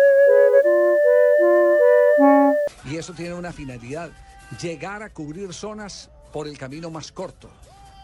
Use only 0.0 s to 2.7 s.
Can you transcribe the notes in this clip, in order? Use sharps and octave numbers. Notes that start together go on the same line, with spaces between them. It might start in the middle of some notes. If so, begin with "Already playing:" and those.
Already playing: C#5
G#4 B4
C#5
F4 D5
B4
F4
B4
C#4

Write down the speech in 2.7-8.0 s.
Y eso tiene una finalidad, llegar a cubrir zonas por el camino más corto,